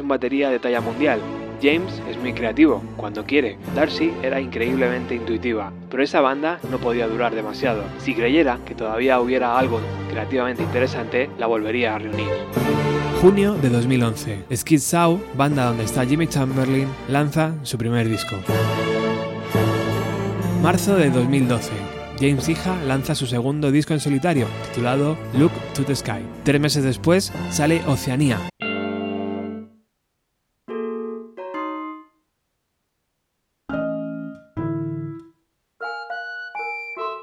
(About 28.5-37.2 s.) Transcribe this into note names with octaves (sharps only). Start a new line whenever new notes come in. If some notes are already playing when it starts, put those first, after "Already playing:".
G2 A3 F5
A#3 F#4 G#4 A4
F#4 C#5 A#5
D#4 C6 D#6 C7
E3 A3 C#4 D#5 F6
A2 D3 E3 E4
A#4 F5 G#5 F6
F5 F#6
A#4 G#5 D7
F#4 A4 E5 C6